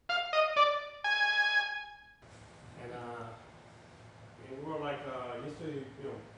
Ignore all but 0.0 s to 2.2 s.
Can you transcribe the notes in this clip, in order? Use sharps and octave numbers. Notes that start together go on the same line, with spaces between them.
F5
D#5
D5
G#5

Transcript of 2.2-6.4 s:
And, uh, and we were like, uh, yesterday, you know,